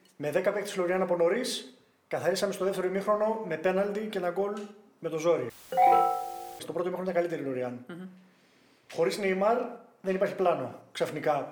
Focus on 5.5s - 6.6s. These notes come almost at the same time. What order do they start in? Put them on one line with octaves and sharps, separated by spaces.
C5 F#5 G5 F4 A#4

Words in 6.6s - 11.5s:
Στο πρώτο ημίχρονο ήταν καλύτερη η Λοριάν. Χωρίς Νεϊμάρ δεν υπάρχει πλάνο ξαφνικά.